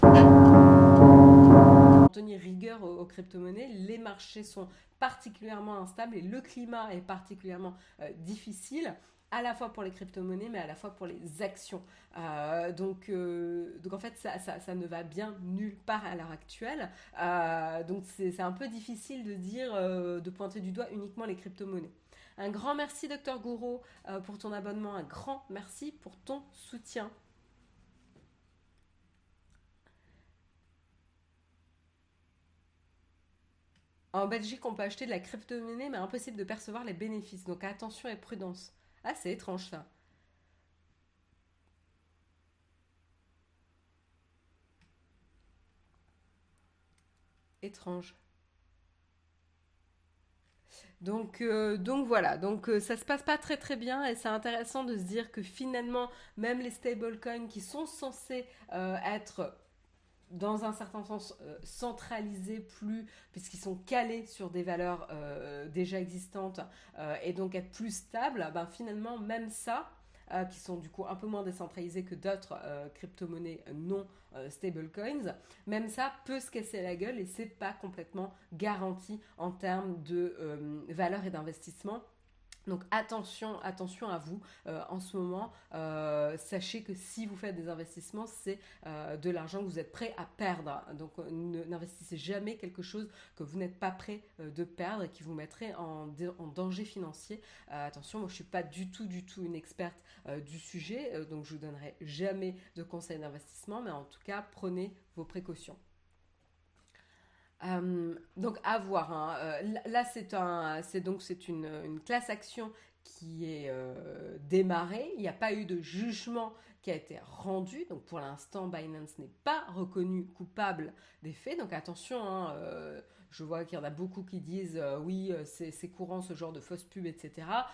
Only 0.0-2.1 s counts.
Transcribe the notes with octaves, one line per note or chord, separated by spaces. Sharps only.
G#1 F#2 C#3
G#1 F#2 C#3
G#1 F#2 C#3
G#1 F#2 C#3